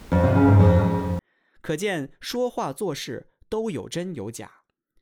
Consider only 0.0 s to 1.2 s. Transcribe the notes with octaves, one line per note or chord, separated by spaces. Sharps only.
F2
C3
C#3
G#2
F2